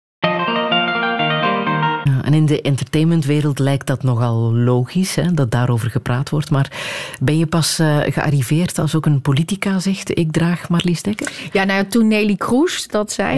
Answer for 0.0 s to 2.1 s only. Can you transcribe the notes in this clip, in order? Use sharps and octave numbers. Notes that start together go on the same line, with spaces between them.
F3 D#5
C5
A#3
D#5
F3 F5
F5
A#3
G5
D#3 F5
D#5
G3 A#3 C5
D#3 C5
A#4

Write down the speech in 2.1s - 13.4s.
Ja, en in de entertainmentwereld lijkt dat nogal logisch, hè, dat daarover gepraat wordt. Maar ben je pas uh, gearriveerd als ook een politica zegt... ik draag Marlies Dekker? Ja, nou ja, toen Nelly Kroes dat zei.